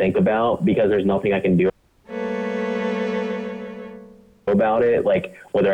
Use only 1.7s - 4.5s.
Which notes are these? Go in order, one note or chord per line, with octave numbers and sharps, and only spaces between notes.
G3 A3 A#3 A4 B4 C#5